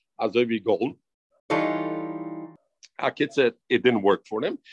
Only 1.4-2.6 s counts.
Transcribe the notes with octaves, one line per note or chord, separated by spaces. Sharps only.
E3 G3 D#4 F4 A4 C#5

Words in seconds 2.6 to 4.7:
It didn't work for them.